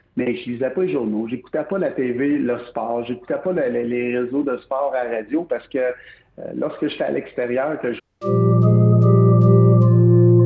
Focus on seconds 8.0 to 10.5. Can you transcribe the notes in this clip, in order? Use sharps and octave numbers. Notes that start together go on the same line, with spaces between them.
A#2 F3 G3 G4
G#3 G#4
G3 G4
G3 G4
F3 F4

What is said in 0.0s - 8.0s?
mais je lisais pas les journaux, j'écoutais pas la TV, le sport, j'écoutais pas les réseaux de sport à la radio parce que euh, lorsque j'étais à l'extérieur, que je